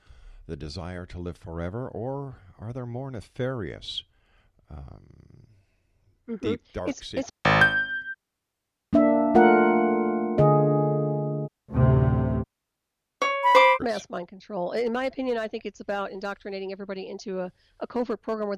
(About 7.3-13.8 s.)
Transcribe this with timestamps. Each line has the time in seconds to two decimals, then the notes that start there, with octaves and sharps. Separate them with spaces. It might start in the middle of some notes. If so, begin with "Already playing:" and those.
7.45 G#1
7.61 G6
8.93 A#3 D4 E5
9.35 A3 F4 A#4 F#5
10.38 D3 G#4 D#5
11.70 A1 D2 C3
13.22 C#5
13.44 B5
13.55 C5 D6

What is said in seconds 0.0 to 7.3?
the desire to live forever, or are there more nefarious, um, Mhm. deep dark it's, secrets?